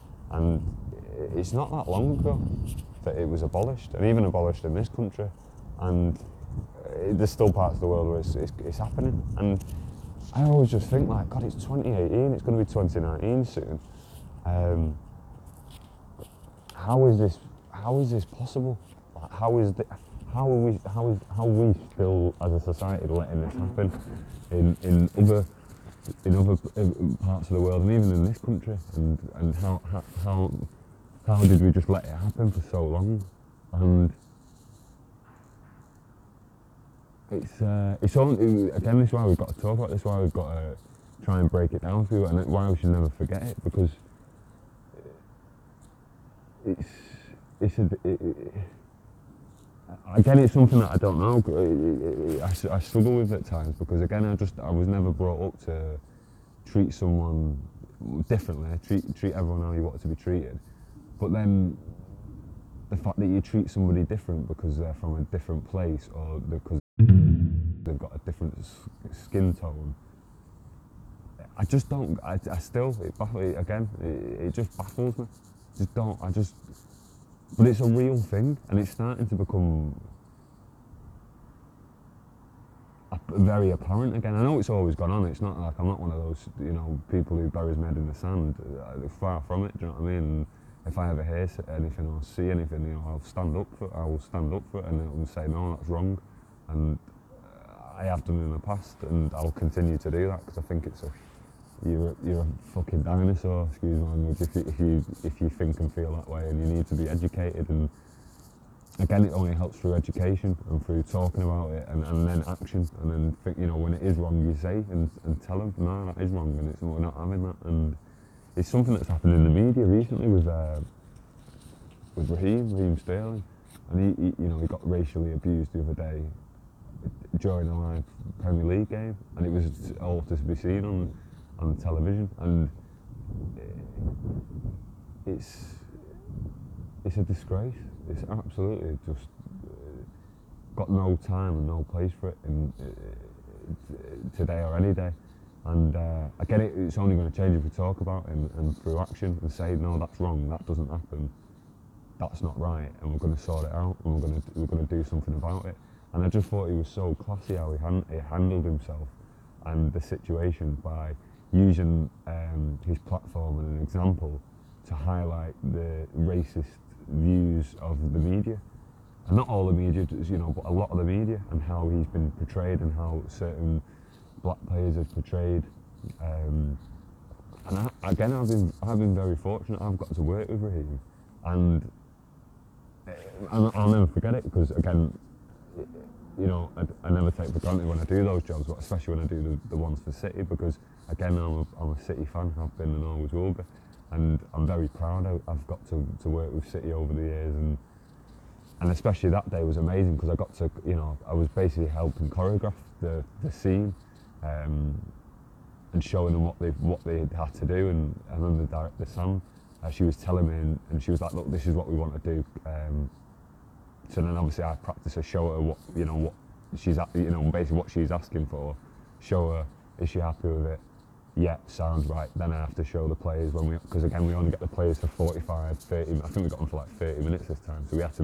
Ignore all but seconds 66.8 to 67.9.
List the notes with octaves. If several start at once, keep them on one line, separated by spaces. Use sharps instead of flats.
A2
F#2
D#3
E2